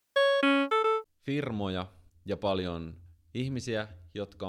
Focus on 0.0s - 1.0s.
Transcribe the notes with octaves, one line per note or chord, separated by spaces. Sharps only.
C#5
C#4
A4
A4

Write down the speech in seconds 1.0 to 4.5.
firmoja ja paljon ihmisiä, jotka